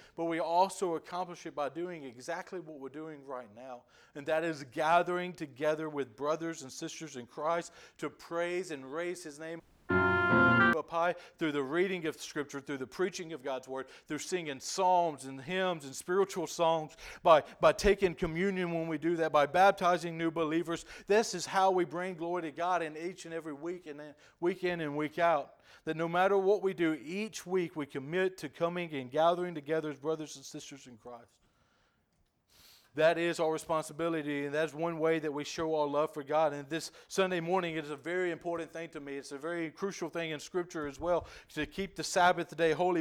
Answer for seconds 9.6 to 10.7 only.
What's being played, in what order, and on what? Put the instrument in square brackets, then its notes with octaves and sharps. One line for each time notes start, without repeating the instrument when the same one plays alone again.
[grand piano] F#2 [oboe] F4
[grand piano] B1 F2 A2
A#2
[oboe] G4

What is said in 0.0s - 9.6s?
But we also accomplish it by doing exactly what we're doing right now, and that is gathering together with brothers and sisters in Christ to praise and raise His name